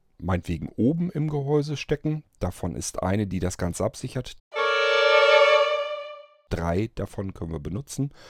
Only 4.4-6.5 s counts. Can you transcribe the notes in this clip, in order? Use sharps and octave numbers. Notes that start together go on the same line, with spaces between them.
A4 A#4 C#5 D5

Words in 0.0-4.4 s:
meinetwegen oben im Gehäuse stecken. Davon ist eine, die das Ganze absichert.